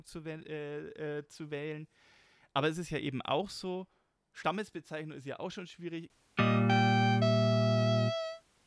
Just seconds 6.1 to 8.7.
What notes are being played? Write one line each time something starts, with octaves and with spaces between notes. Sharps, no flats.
A#2 G3 D#5
G5
E5